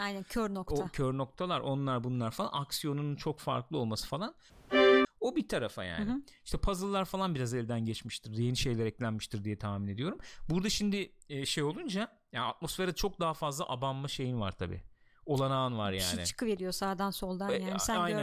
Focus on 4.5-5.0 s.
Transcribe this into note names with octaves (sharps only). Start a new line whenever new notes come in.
C4 G4 D5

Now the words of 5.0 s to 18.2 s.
o bir tarafa yani. İşte puzzle'lar falan biraz elden geçmiştir. Yeni şeyler eklenmiştir diye tahmin ediyorum. Burada şimdi e, şey olunca ya atmosfere çok daha fazla abanma şeyin var tabi. Olanağın var Bir yani. şey çıkıveriyor sağdan soldan E, yani sen aynen.